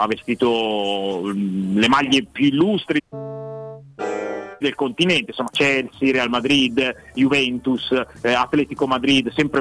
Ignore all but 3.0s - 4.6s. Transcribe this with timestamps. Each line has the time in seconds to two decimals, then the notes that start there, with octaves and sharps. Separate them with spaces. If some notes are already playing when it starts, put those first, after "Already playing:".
3.13 C#3 A3
3.99 C2 G#2 G3 G4 G#4 B4 F#5 F6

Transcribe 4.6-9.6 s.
del continente, insomma Chelsea, Real Madrid, Juventus, eh, Atletico Madrid, sempre